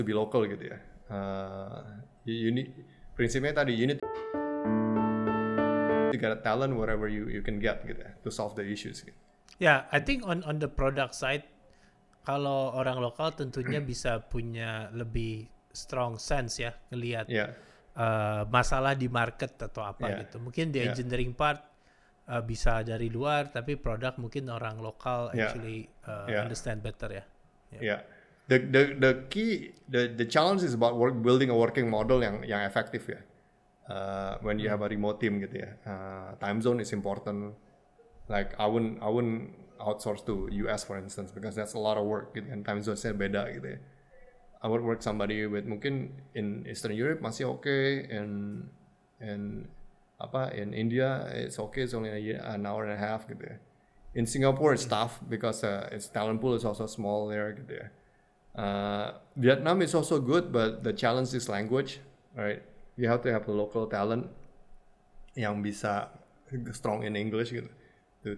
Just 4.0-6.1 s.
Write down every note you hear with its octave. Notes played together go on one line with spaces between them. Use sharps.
A4
D4
A2
A4
A4
D4
A3